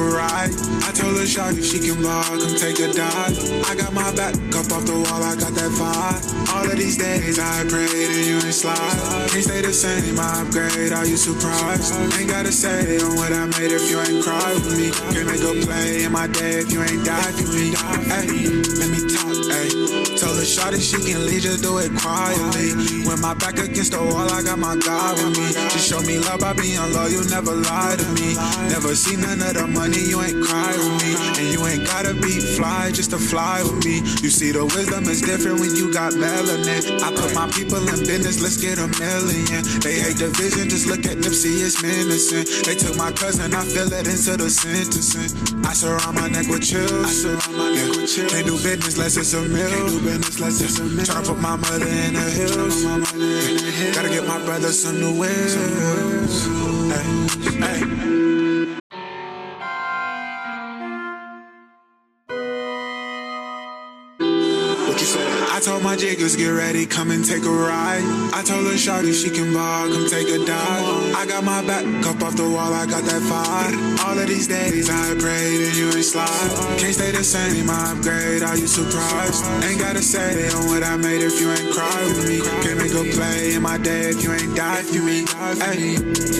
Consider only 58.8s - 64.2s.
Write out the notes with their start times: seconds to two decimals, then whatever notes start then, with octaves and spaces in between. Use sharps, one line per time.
58.92 D3 F#3 G3
59.61 B3 F5 G5 C6
60.45 A#3
60.80 F4
62.29 B3 B4 D#5 B5 C6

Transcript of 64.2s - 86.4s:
I told my jiggers get ready, come and take a ride. I told her shawty she can ball, come take a dive. I got my back up off the wall, I got that vibe. All of these days I prayed and you ain't slide. Can't stay the same, I upgrade, are you surprised? Ain't gotta say on what I made if you ain't cry with me. Can't make a play in my day if you ain't die for me. Hey.